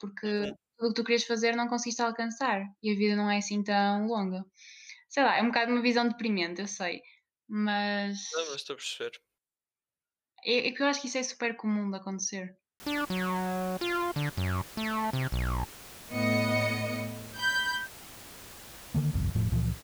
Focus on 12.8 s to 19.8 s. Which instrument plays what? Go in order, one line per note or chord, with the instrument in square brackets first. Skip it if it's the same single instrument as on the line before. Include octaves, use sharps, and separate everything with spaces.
[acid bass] D4
F#3
F4
D3
F#2
A3
C3
B1
[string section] A2 B3 D#5 C#7
B5 G6
[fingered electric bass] D3 D#3 A#3
G1 C2 F2
E1 A2 F3
C#2 A#2 E3 F3